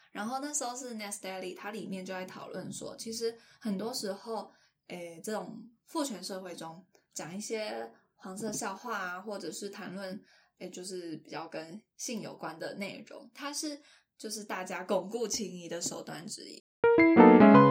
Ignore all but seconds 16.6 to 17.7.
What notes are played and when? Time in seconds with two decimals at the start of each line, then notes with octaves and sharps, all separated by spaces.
16.84 A#4
16.98 E4 C7
17.16 F#3 A#3 B3 D#4 A4
17.40 G#3 C#4 E5
17.54 C#3 B4 C6